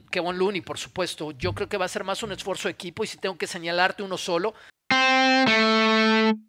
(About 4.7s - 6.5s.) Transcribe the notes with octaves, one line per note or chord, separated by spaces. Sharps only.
C4
A3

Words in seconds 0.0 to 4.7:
Kevin Looney, por supuesto. Yo creo que va a ser más un esfuerzo de equipo. Y si tengo que señalarte uno solo,